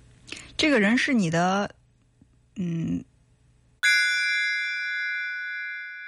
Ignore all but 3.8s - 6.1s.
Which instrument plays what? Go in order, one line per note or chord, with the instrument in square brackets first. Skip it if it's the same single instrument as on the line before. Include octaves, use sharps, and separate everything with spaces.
[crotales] F#6 G#6 C7 D7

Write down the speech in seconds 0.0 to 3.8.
这个人是你的。嗯，